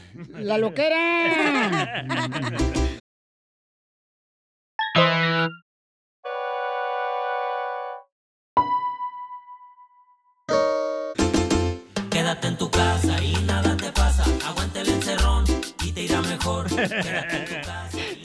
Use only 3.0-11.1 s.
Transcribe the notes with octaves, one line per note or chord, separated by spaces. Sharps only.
A5 G#6 A#6
E3 C5 D#5 E5
A#6
F6
B4 C#5 D5 F#5 G5 B5
B5
D#4 A#4 C#5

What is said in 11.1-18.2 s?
Quédate en tu casa y nada te pasa. Aguante el encerrón y te irá mejor. Quédate en tu casa.